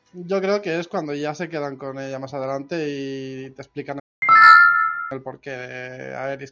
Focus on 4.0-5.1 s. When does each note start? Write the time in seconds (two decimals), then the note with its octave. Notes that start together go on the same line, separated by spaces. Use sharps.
4.22 C7
4.29 E6
4.35 A6
4.42 F6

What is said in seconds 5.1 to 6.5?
el porqué de Aeris.